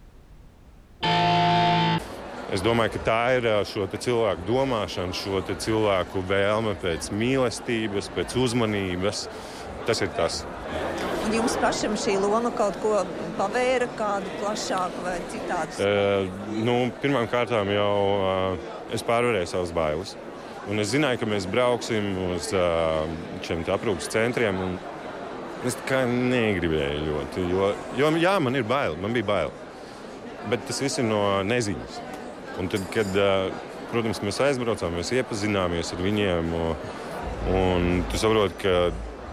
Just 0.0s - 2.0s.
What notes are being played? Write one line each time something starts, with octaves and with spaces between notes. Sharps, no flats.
E3 F4 A4